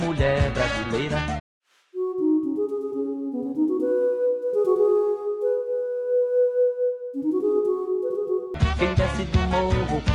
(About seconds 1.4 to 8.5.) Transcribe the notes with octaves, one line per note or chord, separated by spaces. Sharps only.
F#4
D#4
C#4
G#4
G#4
G#4
C#4
B3
C#4
D#4
F#4
B4
B4
G#4
F#4
G#4
B4
B4
C#4
D#4
F#4
G#4
F#4
B4
F#4
G#4
F#4